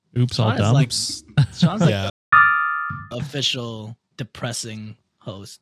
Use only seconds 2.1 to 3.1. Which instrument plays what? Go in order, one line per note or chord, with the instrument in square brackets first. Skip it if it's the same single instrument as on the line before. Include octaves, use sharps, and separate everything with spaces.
[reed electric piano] D6 D#6 F6 A6